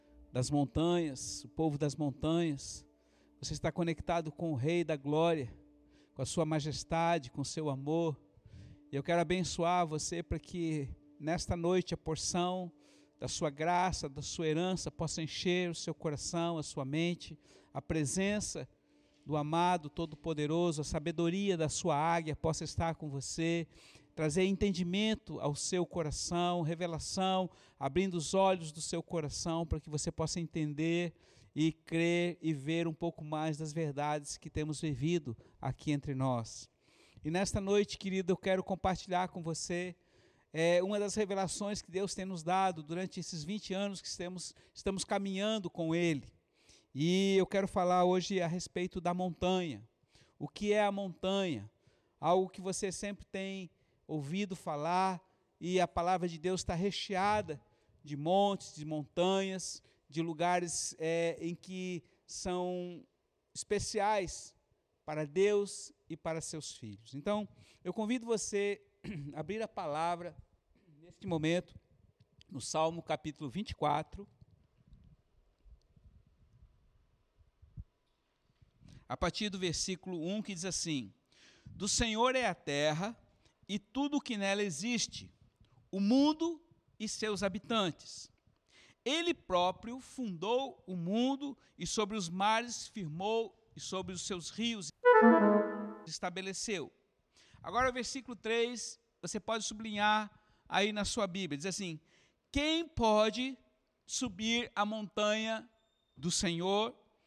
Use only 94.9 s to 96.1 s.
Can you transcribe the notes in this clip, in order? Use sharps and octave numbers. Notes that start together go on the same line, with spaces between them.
B4
A4
A#3
E4
G#3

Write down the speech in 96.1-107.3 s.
estabeleceu. Agora, o versículo 3, você pode sublinhar aí na sua Bíblia: diz assim: Quem pode subir a montanha do Senhor